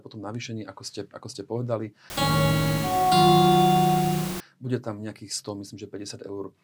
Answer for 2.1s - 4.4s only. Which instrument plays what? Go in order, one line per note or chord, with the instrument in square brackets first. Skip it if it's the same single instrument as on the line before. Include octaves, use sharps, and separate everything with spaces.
[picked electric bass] F#1 A2 D#3 [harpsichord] C#4
[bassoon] F#4
[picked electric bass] D#3 F#3 [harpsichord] F4